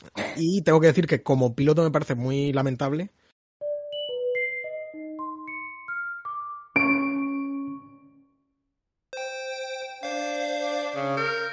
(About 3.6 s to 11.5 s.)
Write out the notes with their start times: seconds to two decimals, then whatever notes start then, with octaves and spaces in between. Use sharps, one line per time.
3.61 D5
3.92 F#7
4.09 B4
4.35 C7
4.64 D#5
4.94 D#4
5.19 C6
5.48 C#7
5.88 F6
6.25 D6
6.76 C#4 C#6 D7
9.13 C5 G5
10.03 D4 C5 F5
10.95 C#3
11.17 A#4 G6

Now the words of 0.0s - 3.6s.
Y tengo que decir que como piloto me parece muy lamentable.